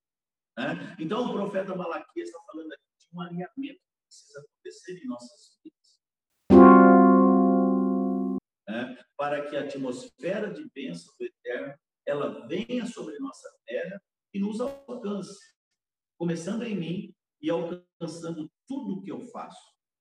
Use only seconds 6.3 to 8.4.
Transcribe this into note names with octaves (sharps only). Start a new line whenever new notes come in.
G3 C4 F4 F#4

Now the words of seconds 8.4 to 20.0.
né? para que a atmosfera de bênção do Eterno ela venha sobre nossa terra e nos alcance, começando em mim e alcançando tudo que eu faço.